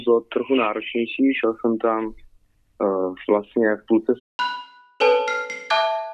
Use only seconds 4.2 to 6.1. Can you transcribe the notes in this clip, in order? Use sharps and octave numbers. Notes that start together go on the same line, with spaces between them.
B5 F#6
A4 B4 C#5 G#5 A5
F6 C7
C7
E5 A5 D6 F#6 G#6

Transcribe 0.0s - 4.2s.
bylo trochu náročnější, šel jsem tam uh, vlastně v půlce